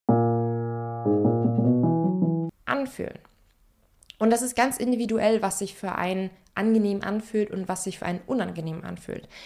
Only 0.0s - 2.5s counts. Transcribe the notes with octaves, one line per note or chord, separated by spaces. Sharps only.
A#2
G#2
A#2
A#2
A#2
B2
E3
F#3
E3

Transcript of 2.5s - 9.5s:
anfühlen. Und das ist ganz individuell, was sich für einen angenehm anfühlt und was sich für einen unangenehm anfühlt.